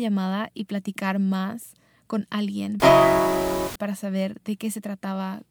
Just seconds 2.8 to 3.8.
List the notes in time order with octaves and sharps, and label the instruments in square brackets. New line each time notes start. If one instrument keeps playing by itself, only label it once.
[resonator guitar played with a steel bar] C#3 F#3 E4 D#5